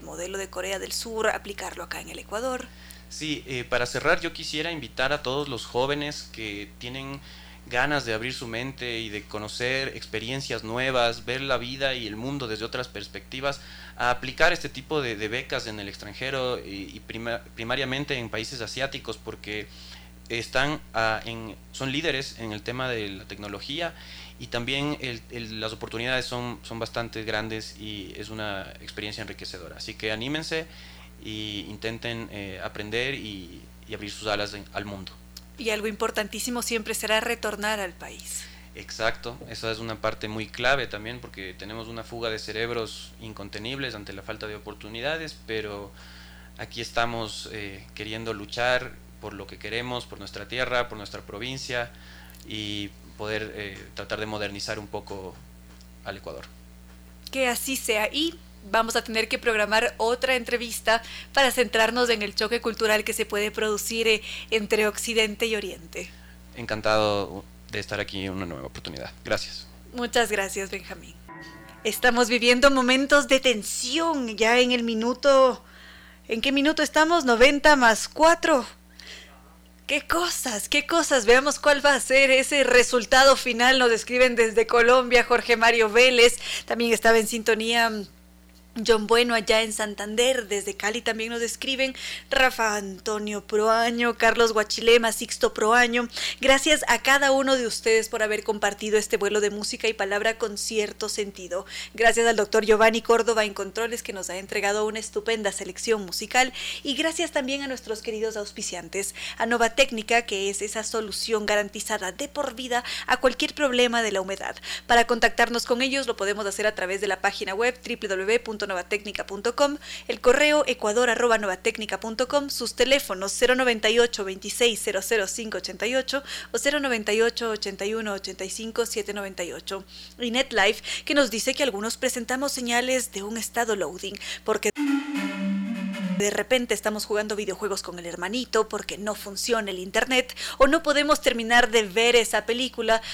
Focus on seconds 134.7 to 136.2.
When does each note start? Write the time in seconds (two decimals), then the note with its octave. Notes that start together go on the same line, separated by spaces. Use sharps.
134.77 D4
134.86 C#4
135.15 G3
135.66 A#3
135.74 G3
135.93 G3
136.03 F#3